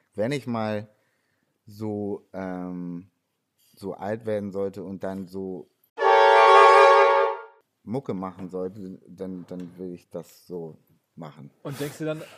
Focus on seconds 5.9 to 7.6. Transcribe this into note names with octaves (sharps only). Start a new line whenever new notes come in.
G4 A4 A#4 C#5 E5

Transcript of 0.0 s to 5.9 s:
wenn ich mal so, ähm, so alt werden sollte und dann so